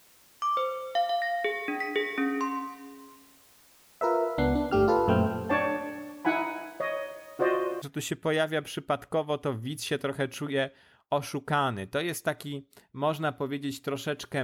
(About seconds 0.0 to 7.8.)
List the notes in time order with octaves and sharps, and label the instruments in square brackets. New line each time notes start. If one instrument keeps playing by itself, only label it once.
[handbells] D6
C5
F5
F5
A#6
G#4
D4
B6
G#4
C#4
C6
[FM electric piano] F4 A#4 B4 E5
C#2 B3 D4 F#5 C7
D4
G1 A3 G4 F6
F4 A4 B4
F#2 A#2 A3 C5 G5 F6
[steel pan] D4 C#5 D5 G5 A5
D#4 E4 F#5 G#5 B5
C#5 D#5
F4 F#4 C5 D5 D#5